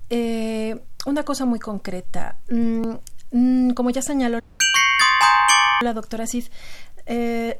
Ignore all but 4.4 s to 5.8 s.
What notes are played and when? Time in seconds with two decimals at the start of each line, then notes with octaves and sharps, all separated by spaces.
4.60 G6 D7 F7 F#7
4.74 C#6 G6 A#6 C7 C#7
4.99 C6 D#6 G#6 A6
5.21 G#5 A#5 C6 D#6 G6
5.48 D6 A6 C#7 D7 F#7 G7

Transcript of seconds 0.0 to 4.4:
eh, una cosa muy concreta. Mm, como ya señaló